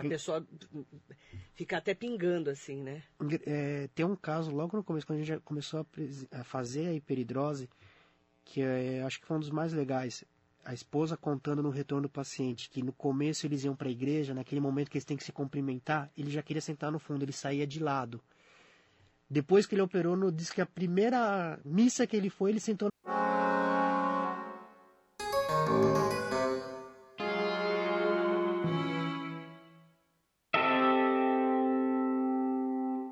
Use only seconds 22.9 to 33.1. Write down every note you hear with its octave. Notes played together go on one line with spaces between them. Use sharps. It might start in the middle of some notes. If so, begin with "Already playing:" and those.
F#3 G#3 A3 C4 C#4 F#4
G#4
C#5
D#3
A1
D#2
G#3
B4
C3
F#3 G#3 F4 G4 G#4
E3 C#4 E4
C4 G4 A4 D#5 E5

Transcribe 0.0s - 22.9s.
A pessoa fica até pingando assim, né? É, tem um caso logo no começo, quando a gente já começou a fazer a hiperidrose, que é, acho que foi um dos mais legais. A esposa contando no retorno do paciente que no começo eles iam para a igreja, naquele momento que eles têm que se cumprimentar, ele já queria sentar no fundo, ele saía de lado. Depois que ele operou, no, diz que a primeira missa que ele foi, ele sentou